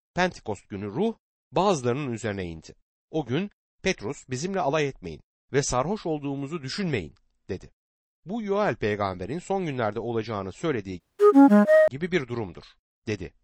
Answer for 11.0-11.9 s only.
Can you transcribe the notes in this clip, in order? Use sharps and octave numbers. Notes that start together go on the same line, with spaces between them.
G#4
C#4
G#3
D#5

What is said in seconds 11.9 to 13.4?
gibi bir durumdur dedi